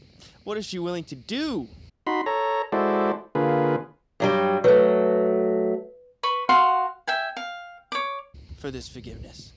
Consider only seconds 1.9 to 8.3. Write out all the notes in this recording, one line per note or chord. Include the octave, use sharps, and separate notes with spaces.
D#4 F#4 B5 C6
A4 C#5 A#5
G#3 E4 F#4 A4 C5 D5
D3 A#3 F4 G#4 B4
G2 F#3 G3
F#3 A3 B4 C#5
B4 B5 C#6
F#4 F5 F#5 C6
E5 G5 G#5
F5
C#5 D6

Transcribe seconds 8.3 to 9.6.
for this forgiveness?